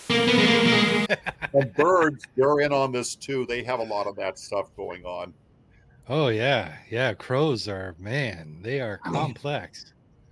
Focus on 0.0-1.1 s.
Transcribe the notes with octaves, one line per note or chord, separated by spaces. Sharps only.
A#3
B3
G#3
A#3
A#3
G#3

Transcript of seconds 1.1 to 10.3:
and birds, they're in on this too. They have a lot of that stuff going on. Oh yeah, yeah. Crows are man, they are complex.